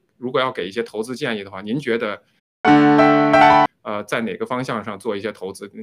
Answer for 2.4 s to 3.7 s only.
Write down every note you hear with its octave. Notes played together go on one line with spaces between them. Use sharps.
D3 A3 F#5
E5 G5
E5 G5
F#5 A5
G5 B5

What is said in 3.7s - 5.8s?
呃，在哪个方向上做一些投资？